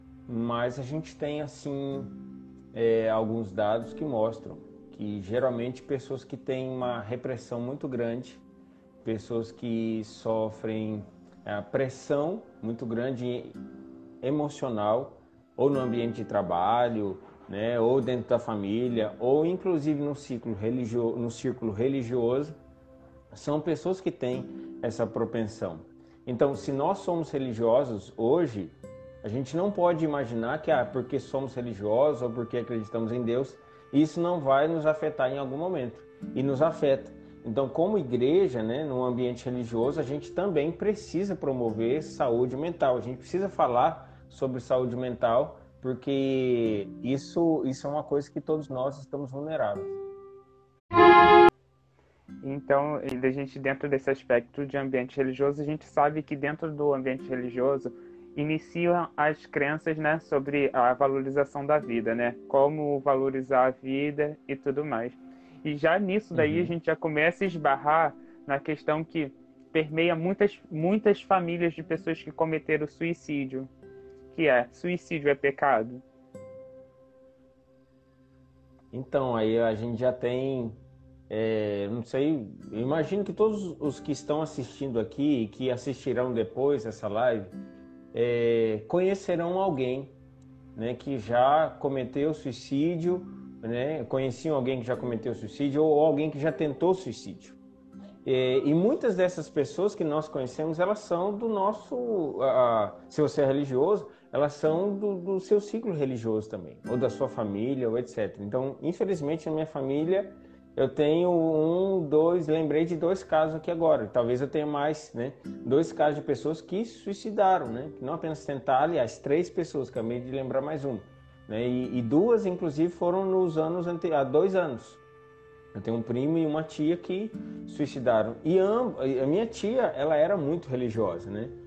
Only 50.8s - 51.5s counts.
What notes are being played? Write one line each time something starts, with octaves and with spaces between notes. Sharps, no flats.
F4 G#4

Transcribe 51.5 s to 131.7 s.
Então, a gente dentro desse aspecto de ambiente religioso, a gente sabe que dentro do ambiente religioso iniciam as crenças, né, sobre a valorização da vida, né, como valorizar a vida e tudo mais. E já nisso daí uhum. a gente já começa a esbarrar na questão que permeia muitas muitas famílias de pessoas que cometeram suicídio, que é suicídio é pecado. Então aí a gente já tem é, não sei, imagino que todos os que estão assistindo aqui e que assistirão depois essa live é, conhecerão alguém né, que já cometeu suicídio, né, conheciam alguém que já cometeu suicídio ou alguém que já tentou suicídio. É, e muitas dessas pessoas que nós conhecemos, elas são do nosso, se você é religioso, elas são do, do seu ciclo religioso também, ou da sua família, ou etc. Então, infelizmente, na minha família, eu tenho um, dois, lembrei de dois casos aqui agora. Talvez eu tenha mais, né? Dois casos de pessoas que suicidaram, né? Que não apenas tentaram, aliás, três pessoas, acabei de lembrar mais uma. Né? E, e duas, inclusive, foram nos anos anteriores, há dois anos. Eu tenho um primo e uma tia que suicidaram. E a minha tia, ela era muito religiosa, né?